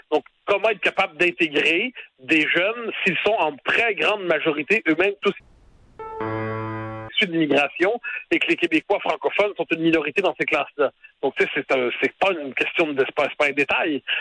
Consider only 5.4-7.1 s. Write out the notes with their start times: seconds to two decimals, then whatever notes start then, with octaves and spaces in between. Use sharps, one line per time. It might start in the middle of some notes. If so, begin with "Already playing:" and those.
5.99 A4
6.20 A2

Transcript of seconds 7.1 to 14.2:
issus de l'immigration et que les Québécois francophones sont une minorité dans ces classes-là. Donc, tu sais, c'est, pas une question de pas un détail.